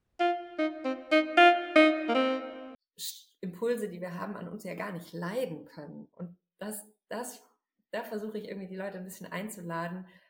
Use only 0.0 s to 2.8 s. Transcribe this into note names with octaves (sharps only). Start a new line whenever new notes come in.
F4
D#4
C4
D#4
F4
D#4
A#3
C4